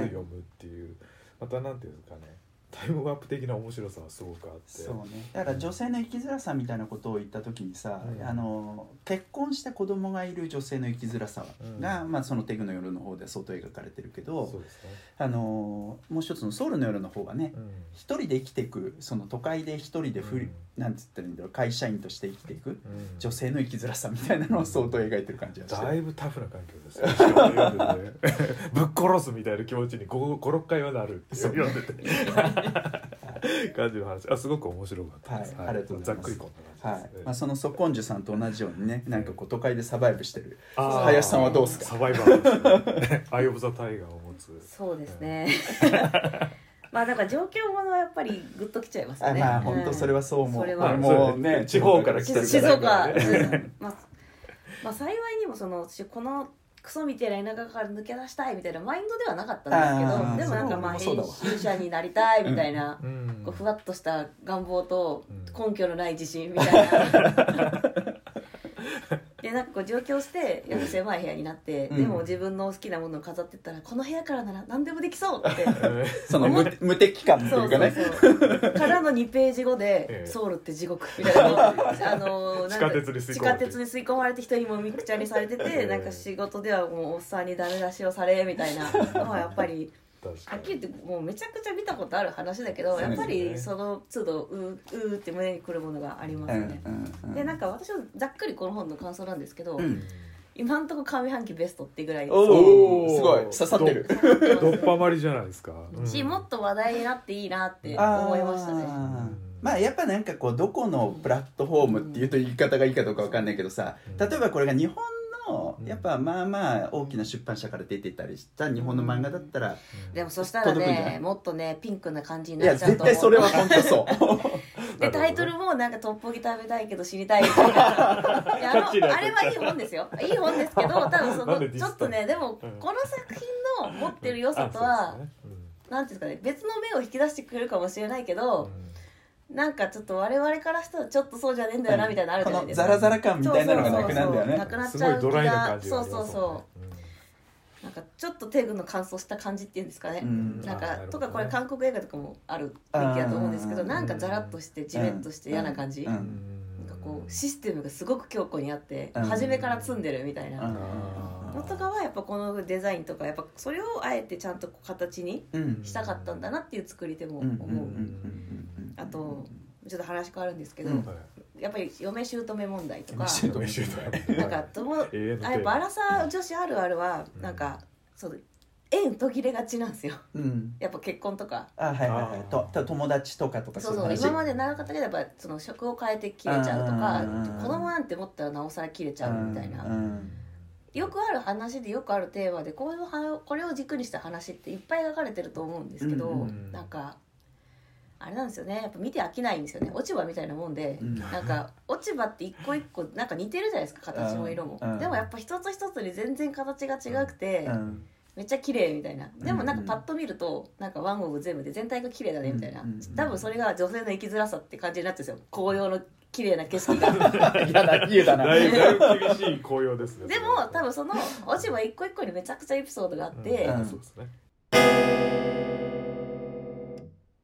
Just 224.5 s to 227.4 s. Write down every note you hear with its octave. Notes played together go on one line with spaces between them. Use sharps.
C#2 C3 B3 G#4 G#5